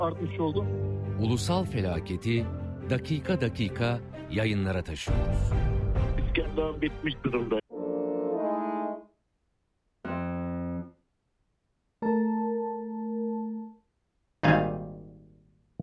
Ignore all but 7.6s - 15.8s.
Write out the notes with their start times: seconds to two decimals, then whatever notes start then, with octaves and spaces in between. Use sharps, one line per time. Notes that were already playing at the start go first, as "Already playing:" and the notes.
7.72 F#2 F3 A#3 D4 A4
8.32 G#3 A3 D#4 E4
10.04 F2
12.02 A3 A#4 A5
14.43 G#1 A#2 D#3 G3 F5 G#5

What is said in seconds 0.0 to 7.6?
artmış oldu. Ulusal felaketi dakika dakika yayınlara taşıyoruz. İskender bitmiş durumda